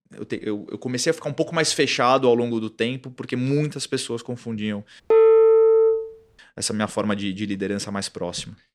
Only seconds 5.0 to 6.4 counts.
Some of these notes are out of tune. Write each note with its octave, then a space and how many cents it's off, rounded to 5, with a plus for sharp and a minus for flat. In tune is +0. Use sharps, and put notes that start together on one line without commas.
A4 +25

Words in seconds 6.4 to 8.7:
essa minha forma de, de liderança mais próxima.